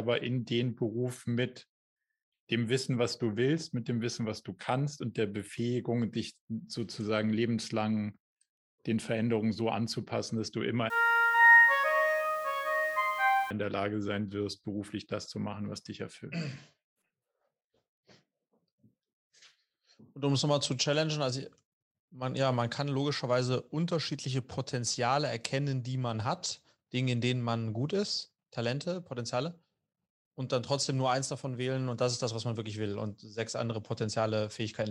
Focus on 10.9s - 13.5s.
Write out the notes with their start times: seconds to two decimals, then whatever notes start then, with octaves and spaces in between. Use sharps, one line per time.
10.91 A#4
11.34 A#5
11.69 C#5
11.85 D#5
12.45 C#5
12.65 D#5
12.97 C6
13.19 G5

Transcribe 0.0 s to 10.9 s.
aber in den Beruf mit dem Wissen, was du willst, mit dem Wissen, was du kannst und der Befähigung, dich sozusagen lebenslang den Veränderungen so anzupassen, dass du immer